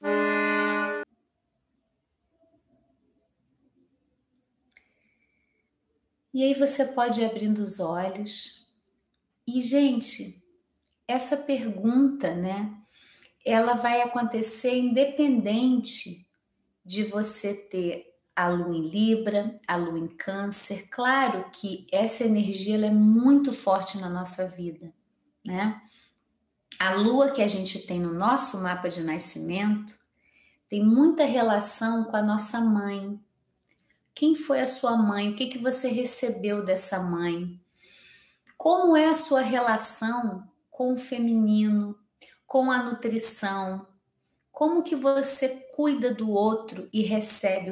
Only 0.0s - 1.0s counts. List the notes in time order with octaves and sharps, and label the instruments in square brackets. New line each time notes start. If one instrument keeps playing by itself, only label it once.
[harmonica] G#3 D4